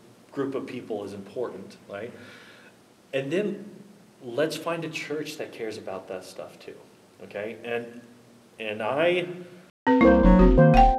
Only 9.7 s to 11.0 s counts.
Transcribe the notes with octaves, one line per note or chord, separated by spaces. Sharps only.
C4 B4
C2 A#3 E4 C5
F1 F#3 D4
F1 C4 F#4
D#3 A#3 C5
D#1 F#5 G5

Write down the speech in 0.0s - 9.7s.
group of people is important, right? And then let's find a church that cares about that stuff too, okay? And, and I,